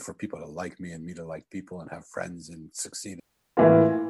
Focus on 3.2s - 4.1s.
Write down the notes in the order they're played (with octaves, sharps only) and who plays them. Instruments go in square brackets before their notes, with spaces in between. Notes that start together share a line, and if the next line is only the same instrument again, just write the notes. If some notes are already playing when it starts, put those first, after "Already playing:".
[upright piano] A2 E3 A#3 F4